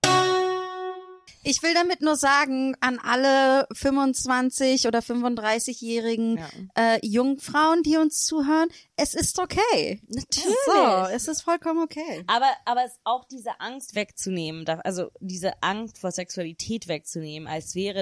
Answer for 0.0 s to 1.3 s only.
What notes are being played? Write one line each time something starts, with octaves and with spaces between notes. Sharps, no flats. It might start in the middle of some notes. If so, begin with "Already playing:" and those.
F#4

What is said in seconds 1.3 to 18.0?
Ich will damit nur sagen, an alle 25 oder 35-jährigen Ja. äh, Jungfrauen, die uns zuhören, es ist okay. Natürlich. So, es ist vollkommen okay. Aber, aber es auch diese Angst wegzunehmen, also diese Angst vor Sexualität wegzunehmen, als wäre